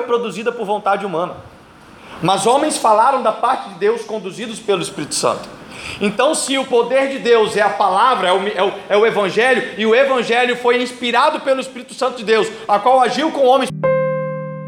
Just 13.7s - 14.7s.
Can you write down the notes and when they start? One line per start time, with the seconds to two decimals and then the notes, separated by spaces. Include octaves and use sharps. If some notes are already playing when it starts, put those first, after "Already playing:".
Already playing: D#3 G3 C4
13.83 C5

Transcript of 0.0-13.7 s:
produzida por vontade humana, mas homens falaram da parte de Deus conduzidos pelo Espírito Santo. Então, se o poder de Deus é a palavra, é o, é, o, é o, Evangelho, e o Evangelho foi inspirado pelo Espírito Santo de Deus, a qual agiu com homens